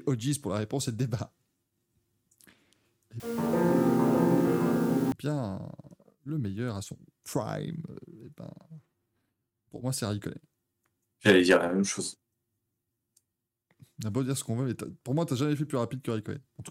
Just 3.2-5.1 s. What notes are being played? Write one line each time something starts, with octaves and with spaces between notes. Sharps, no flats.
A#3
E2
F3
C3
A#3
E2
F3
C3
A#3
E2
F3
C3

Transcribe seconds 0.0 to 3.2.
OGs pour la réponse et le débat. Eh